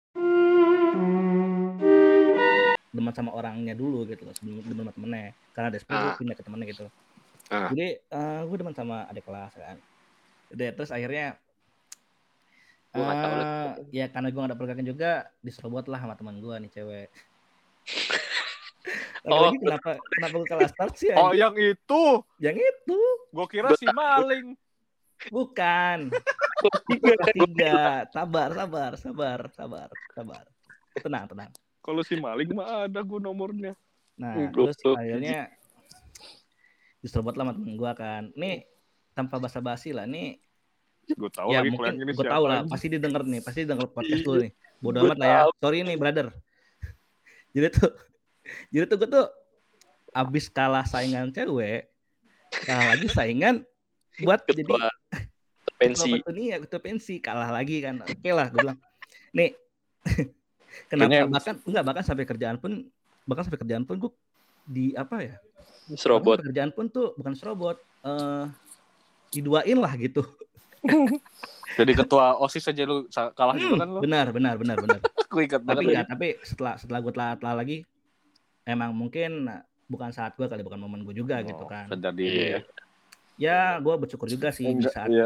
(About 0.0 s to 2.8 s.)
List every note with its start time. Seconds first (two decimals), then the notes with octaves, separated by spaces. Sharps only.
0.20 F4
0.98 F#3
1.82 D#4 G4
2.36 B4 A#5